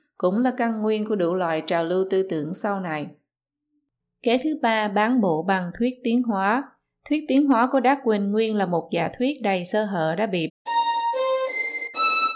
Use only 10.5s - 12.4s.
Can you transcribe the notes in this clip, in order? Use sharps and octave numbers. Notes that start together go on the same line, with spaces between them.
A#5
C5
C7
E6